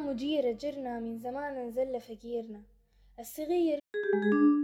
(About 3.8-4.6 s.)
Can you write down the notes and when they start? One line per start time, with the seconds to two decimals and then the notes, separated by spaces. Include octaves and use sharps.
3.94 G#4
4.03 G4
4.13 G#3
4.22 G#4
4.32 D4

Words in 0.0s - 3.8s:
مجير جرنا من زمان زل فقيرنا. الصغير